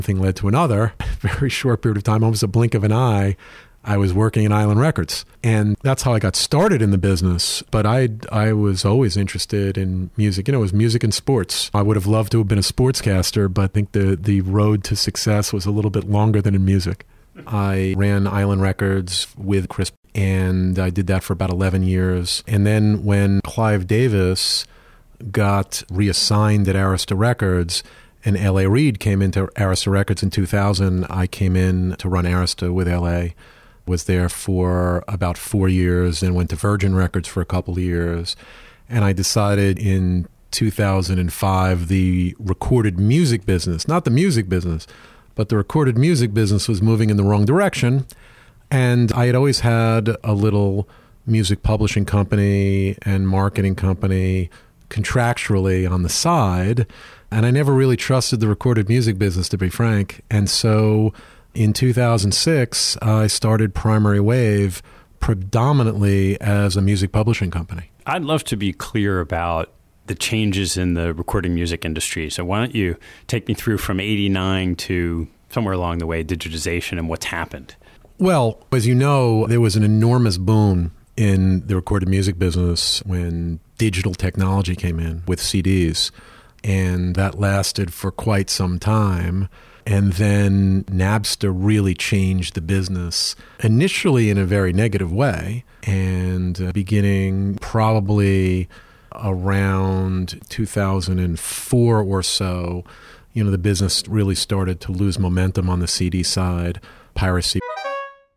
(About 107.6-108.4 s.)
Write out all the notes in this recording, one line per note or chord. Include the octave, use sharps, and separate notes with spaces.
B4
D#5
G5
C#5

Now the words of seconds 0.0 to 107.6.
thing led to another. Very short period of time, almost a blink of an eye. I was working in Island Records, and that's how I got started in the business. But I I was always interested in music. You know, it was music and sports. I would have loved to have been a sportscaster, but I think the the road to success was a little bit longer than in music. I ran Island Records with Chris, and I did that for about eleven years. And then when Clive Davis got reassigned at Arista Records, and L.A. Reid came into Arista Records in 2000. I came in to run Arista with L.A was there for about four years and went to Virgin Records for a couple of years. And I decided in 2005 the recorded music business, not the music business, but the recorded music business was moving in the wrong direction. And I had always had a little music publishing company and marketing company contractually on the side. And I never really trusted the recorded music business, to be frank. And so in 2006, I started Primary Wave predominantly as a music publishing company. I'd love to be clear about the changes in the recording music industry. So, why don't you take me through from 89 to somewhere along the way, digitization and what's happened? Well, as you know, there was an enormous boom in the recorded music business when digital technology came in with CDs. And that lasted for quite some time. And then Napster really changed the business, initially in a very negative way, and uh, beginning probably around 2004 or so, you know, the business really started to lose momentum on the CD side. Piracy